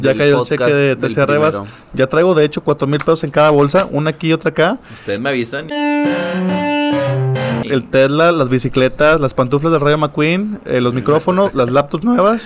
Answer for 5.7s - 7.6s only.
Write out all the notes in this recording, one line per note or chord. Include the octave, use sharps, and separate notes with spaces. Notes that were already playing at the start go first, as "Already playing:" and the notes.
Already playing: D4
F#3 C5
D4
C3 C#5
A#3 C5